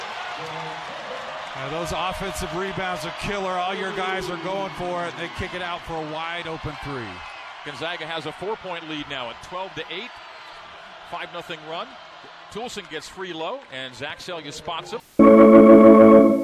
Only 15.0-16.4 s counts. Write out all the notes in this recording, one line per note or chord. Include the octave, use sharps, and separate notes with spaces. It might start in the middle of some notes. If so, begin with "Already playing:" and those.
A3 C#4 E4 C#5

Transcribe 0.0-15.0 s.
Uh, those offensive rebounds are killer. All your guys are going for it. They kick it out for a wide open three. Gonzaga has a four point lead now at 12 to 8. 5 0 run. Toolson gets free low, and Zach Seljaas spots him.